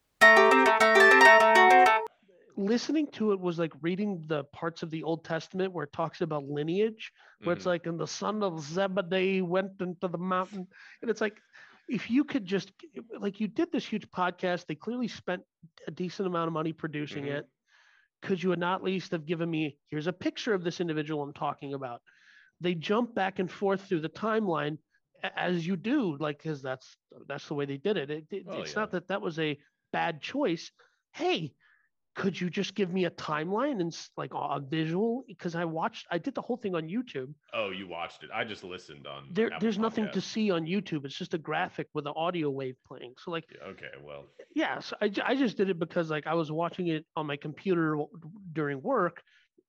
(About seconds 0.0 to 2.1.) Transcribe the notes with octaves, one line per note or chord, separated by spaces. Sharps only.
A3 A#5
G4
C4
A3
A3 A#5
G4 A5
C4
A3 A#5
A3
F#4
C4
A3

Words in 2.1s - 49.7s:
Listening to it was like reading the parts of the Old Testament where it talks about lineage, where it's Mhm. like, and the son of Zebedee went into the mountain, and it's like, if you could just like you did this huge podcast, they clearly spent a decent amount of money producing Mhm. it. Could you not least have given me here's a picture of this individual I'm talking about? They jump back and forth through the timeline as you do, like because that's that's the way they did it. it, it- Oh, it's yeah. not that that was a bad choice. Hey, could you just give me a timeline and like a visual? Because I watched, I did the whole thing on YouTube. Oh, you watched it. I just listened on. There, Apple there's nothing to see on YouTube. It's just a graphic with an audio wave playing. So like, Okay, well, yeah, so I, I just did it because like I was watching it on my computer during work,